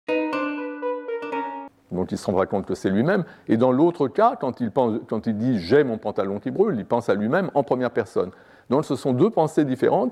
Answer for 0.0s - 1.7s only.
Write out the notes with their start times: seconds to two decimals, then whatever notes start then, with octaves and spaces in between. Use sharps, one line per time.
0.08 D#4 B4
0.33 D4 C5
0.58 B4
0.82 B4
1.08 A#4
1.22 D4
1.32 C#4 A#4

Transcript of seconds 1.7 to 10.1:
dont il se rendra compte que c'est lui-même. Et dans l'autre cas, quand il, dit j'ai mon pantalon qui brûle, il pense à lui-même en première personne. Donc ce sont deux pensées différentes